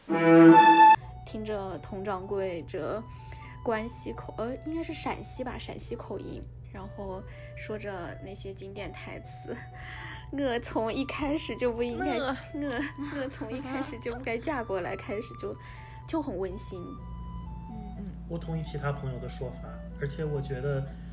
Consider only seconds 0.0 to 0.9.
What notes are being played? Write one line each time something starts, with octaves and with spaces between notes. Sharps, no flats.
E3
A5